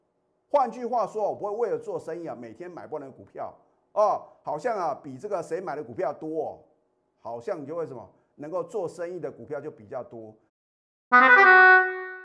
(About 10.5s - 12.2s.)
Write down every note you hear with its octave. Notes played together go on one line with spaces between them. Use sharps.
B3
C4
B4
G4
F#4